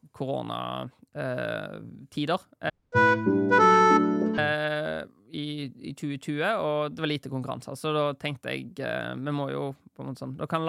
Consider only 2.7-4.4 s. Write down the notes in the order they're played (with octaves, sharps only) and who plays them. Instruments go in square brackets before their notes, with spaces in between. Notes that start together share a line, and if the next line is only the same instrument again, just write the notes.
[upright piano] A2 [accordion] B4
[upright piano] G3 D4
[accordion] B4
[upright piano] F#3 [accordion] A4
[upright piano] A3 D4
A3